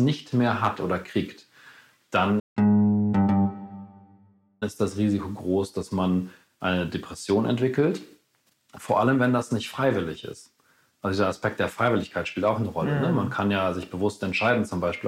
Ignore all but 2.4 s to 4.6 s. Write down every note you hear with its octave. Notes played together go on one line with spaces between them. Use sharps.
G#2
G2
G2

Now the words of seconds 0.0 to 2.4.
nicht mehr hat oder kriegt, dann